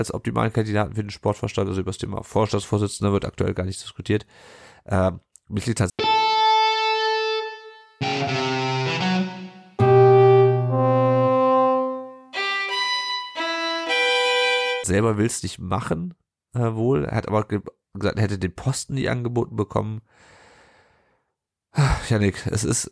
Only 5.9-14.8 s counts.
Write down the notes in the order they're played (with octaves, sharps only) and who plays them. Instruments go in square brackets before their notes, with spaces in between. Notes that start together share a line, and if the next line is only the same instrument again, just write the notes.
[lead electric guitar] A4 A5
[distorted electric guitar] C#3 G5
C3
E3
F#3 F#4
[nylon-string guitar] B2 [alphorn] G4
[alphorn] C4
[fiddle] G4
B5
E4
B4 G5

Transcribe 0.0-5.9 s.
als optimalen Kandidaten für den Sportverstand, also über das Thema Vorstandsvorsitzender wird aktuell gar nicht diskutiert. Ähm, Mislitat